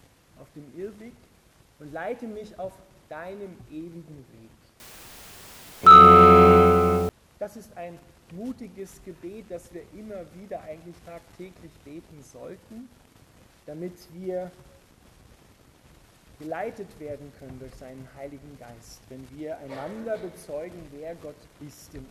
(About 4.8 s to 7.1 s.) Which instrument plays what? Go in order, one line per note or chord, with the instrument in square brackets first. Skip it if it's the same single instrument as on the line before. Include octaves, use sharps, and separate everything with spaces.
[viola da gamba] F2 F#3 [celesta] D#6 E6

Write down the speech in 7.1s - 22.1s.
Das ist ein mutiges Gebet, das wir immer wieder eigentlich tagtäglich beten sollten, damit wir geleitet werden können durch seinen Heiligen Geist, wenn wir einander bezeugen, wer Gott ist in